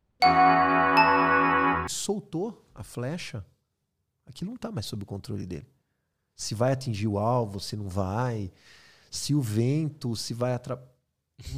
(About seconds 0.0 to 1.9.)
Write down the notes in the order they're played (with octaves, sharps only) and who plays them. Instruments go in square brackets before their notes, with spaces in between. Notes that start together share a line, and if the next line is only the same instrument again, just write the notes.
[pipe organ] E2 E3 C#4 F#4 B4 [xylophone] F#5
[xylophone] A5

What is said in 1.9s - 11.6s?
soltou a flecha, aquilo não está mais sob o controle dele. Se vai atingir o alvo, se não vai, se o vento, se vai atrapalhar. Não